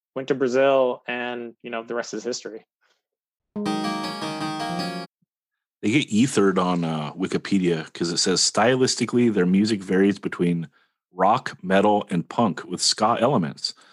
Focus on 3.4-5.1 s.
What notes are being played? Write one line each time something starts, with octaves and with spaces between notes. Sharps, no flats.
G#3
D#3 F#3
A#3
C#4
D#3
D#3
A#3
F3
F#3 C#4